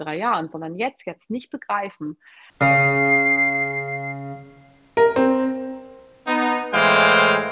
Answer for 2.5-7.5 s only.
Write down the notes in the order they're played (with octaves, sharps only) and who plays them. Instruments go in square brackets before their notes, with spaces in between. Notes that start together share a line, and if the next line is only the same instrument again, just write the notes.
[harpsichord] C#3 [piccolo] C7
[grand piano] A#4
C4
[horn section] B3 D#4
A2 E3 G#3 C5 F5 G5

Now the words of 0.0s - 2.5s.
drei Jahren, sondern jetzt, jetzt nicht begreifen,